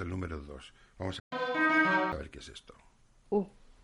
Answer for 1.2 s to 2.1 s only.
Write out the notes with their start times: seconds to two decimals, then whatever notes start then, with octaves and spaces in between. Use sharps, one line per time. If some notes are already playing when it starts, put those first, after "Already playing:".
1.32 B3
1.54 D#4
1.69 D#4
1.85 F#3